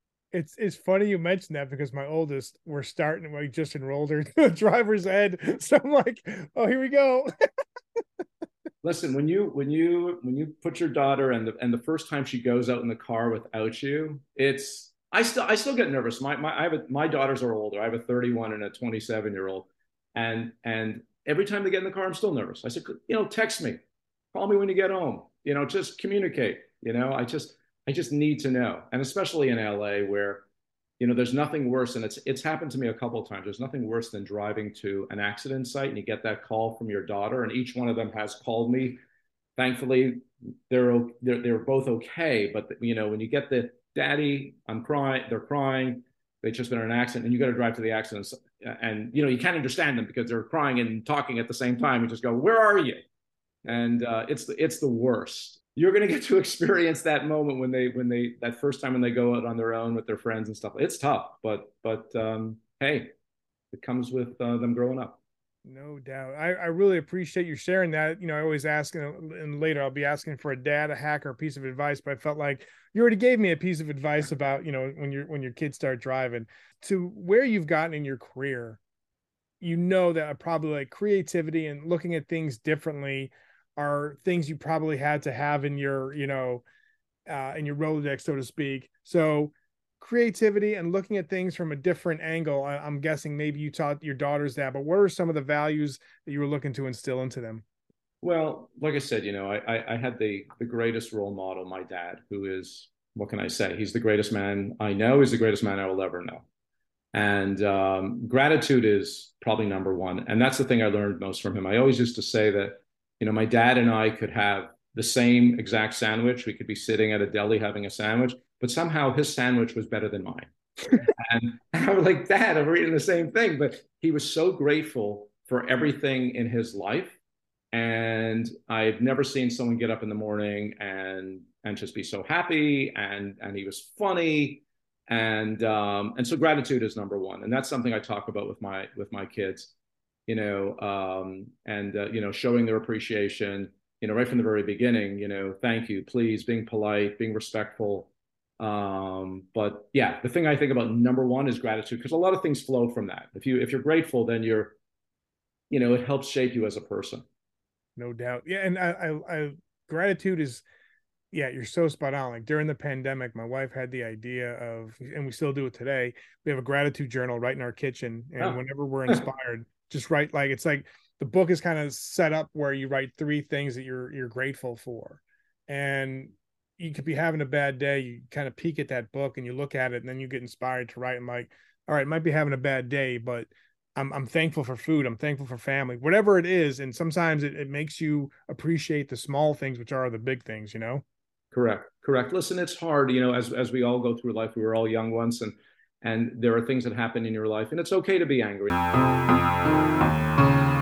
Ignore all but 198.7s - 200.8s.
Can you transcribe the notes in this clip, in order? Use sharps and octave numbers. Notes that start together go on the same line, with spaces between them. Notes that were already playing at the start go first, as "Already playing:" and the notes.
Already playing: F2
C3 D#6
F2 D#6
D#3
D#2
C#3 C#6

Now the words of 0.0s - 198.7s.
It's it's funny you mentioned that because my oldest we're starting we just enrolled her to driver's ed, so I'm like, oh here we go. Listen, when you when you when you put your daughter and the and the first time she goes out in the car without you, it's I still I still get nervous. My my I have a, my daughters are older. I have a 31 and a 27 year old, and and every time they get in the car, I'm still nervous. I said, you know, text me, call me when you get home. You know, just communicate. You know, I just I just need to know, and especially in LA where you know there's nothing worse, and it's it's happened to me a couple of times. There's nothing worse than driving to an accident site and you get that call from your daughter, and each one of them has called me. Thankfully, they're they're they're both okay, but you know when you get the daddy, I'm crying, they're crying, they just been in an accident, and you got to drive to the accident and you know you can't understand them because they're crying and talking at the same time. You just go, "Where are you?" And uh, it's the it's the worst. You're going to get to experience that moment when they when they that first time when they go out on their own with their friends and stuff. It's tough, but but um, hey, it comes with uh, them growing up. No doubt. I, I really appreciate you sharing that. You know, I always ask, and later I'll be asking for a dad, a hack, or a piece of advice. But I felt like you already gave me a piece of advice about, you know, when you're when your kids start driving to where you've gotten in your career. You know that probably like creativity and looking at things differently are things you probably had to have in your, you know, uh, in your Rolodex, so to speak. So creativity and looking at things from a different angle. I, am guessing maybe you taught your daughters that, but what are some of the values that you were looking to instill into them? Well, like I said, you know, I, I, had the the greatest role model, my dad, who is what can I say? He's the greatest man I know. He's the greatest man I will ever know. And um, gratitude is probably number one. And that's the thing I learned most from him. I always used to say that, you know, my dad and I could have the same exact sandwich. We could be sitting at a deli having a sandwich, but somehow his sandwich was better than mine. and I was like, Dad, I'm reading the same thing. But he was so grateful for everything in his life. And I've never seen someone get up in the morning and and just be so happy. And and he was funny. And um, and so gratitude is number one. And that's something I talk about with my with my kids, you know, um, and uh, you know, showing their appreciation, you know, right from the very beginning, you know, thank you, please, being polite, being respectful um but yeah the thing i think about number one is gratitude because a lot of things flow from that. If you if you're grateful then you're you know it helps shape you as a person. No doubt. Yeah and I, I i, gratitude is yeah you're so spot on. Like during the pandemic my wife had the idea of and we still do it today we have a gratitude journal right in our kitchen and oh. whenever we're inspired just write like it's like the book is kind of set up where you write three things that you're you're grateful for. And you could be having a bad day you kind of peek at that book and you look at it and then you get inspired to write and like all right might be having a bad day but I'm, I'm thankful for food i'm thankful for family whatever it is and sometimes it, it makes you appreciate the small things which are the big things you know? Correct correct. Listen it's hard you know as, as we all go through life we were all young once and and there are things that happen in your life and it's okay to be angry